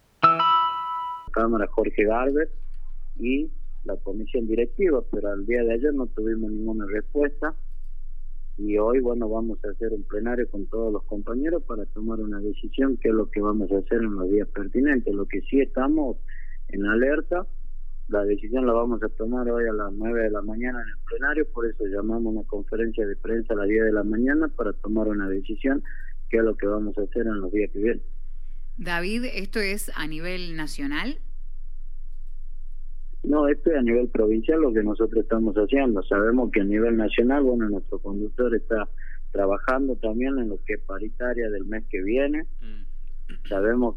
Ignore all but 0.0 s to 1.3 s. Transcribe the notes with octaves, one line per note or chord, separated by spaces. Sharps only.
E3 E6
B5 E6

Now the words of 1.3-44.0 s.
Cámara, Jorge Garber, y la comisión directiva, pero al día de ayer no tuvimos ninguna respuesta y hoy, bueno, vamos a hacer un plenario con todos los compañeros para tomar una decisión, que es lo que vamos a hacer en los días pertinentes. Lo que sí estamos en alerta, la decisión la vamos a tomar hoy a las 9 de la mañana en el plenario, por eso llamamos una conferencia de prensa a las 10 de la mañana para tomar una decisión, que es lo que vamos a hacer en los días que vienen. David, ¿esto es a nivel nacional? No, esto es a nivel provincial lo que nosotros estamos haciendo. Sabemos que a nivel nacional, bueno, nuestro conductor está trabajando también en lo que es paritaria del mes que viene. Mm. Sabemos